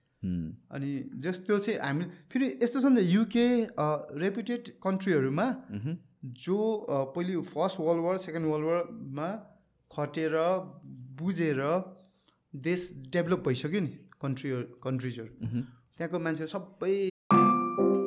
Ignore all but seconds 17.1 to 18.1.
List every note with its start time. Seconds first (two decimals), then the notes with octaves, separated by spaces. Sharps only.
17.31 F3 B3 F4 D6
17.78 G3 C4 F4